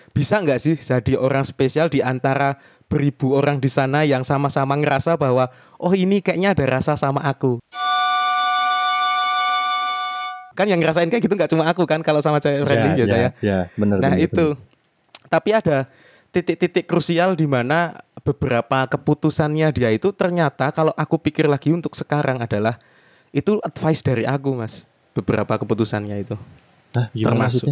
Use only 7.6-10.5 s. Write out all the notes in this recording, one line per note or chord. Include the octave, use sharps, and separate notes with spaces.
F#5 D6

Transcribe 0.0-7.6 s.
Bisa nggak sih jadi orang spesial di antara beribu orang di sana yang sama-sama ngerasa bahwa oh ini kayaknya ada rasa sama aku.